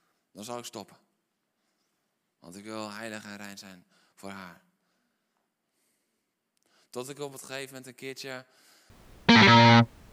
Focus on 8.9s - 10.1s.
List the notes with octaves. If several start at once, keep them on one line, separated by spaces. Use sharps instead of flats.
A#3
A2
G3
A#2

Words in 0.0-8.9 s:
dan zal ik stoppen. Want ik wil heilig en rein zijn voor haar. Tot ik op het gegeven moment een keertje